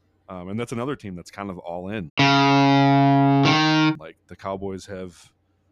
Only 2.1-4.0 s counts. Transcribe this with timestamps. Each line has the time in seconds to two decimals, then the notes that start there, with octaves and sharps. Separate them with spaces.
2.19 C#3
3.45 D#3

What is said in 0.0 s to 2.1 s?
um, and that's another team that's kind of all in.